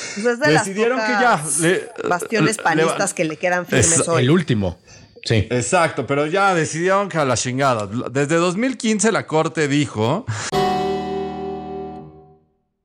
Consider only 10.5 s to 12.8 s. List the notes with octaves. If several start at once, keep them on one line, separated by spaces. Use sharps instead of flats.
D#2 G3 F#4 B5 C6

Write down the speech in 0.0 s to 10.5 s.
Pues decidieron que ya le- bastiones panistas le- que le quedan firmes Es- hoy. El último. Sí. Exacto, pero ya decidieron que a la chingada. Desde 2015 la Corte dijo